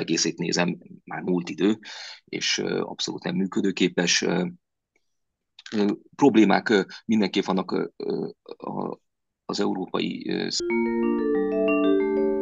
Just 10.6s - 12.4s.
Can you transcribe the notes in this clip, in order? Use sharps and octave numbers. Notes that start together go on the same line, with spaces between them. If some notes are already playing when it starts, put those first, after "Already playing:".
Already playing: F4
A#3
A#4
D4
A4
G3
E5
D4
G4
A3
C#5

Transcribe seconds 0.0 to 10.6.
egészét nézem, már múlt idő, és abszolút nem működőképes. Problémák mindenképp vannak az európai